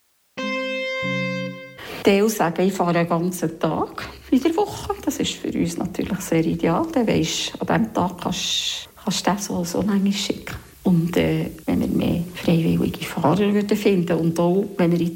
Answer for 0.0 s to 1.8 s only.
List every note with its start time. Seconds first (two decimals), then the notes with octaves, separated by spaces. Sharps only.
0.39 G#3 C4 C5
1.02 C3 F#3 C#4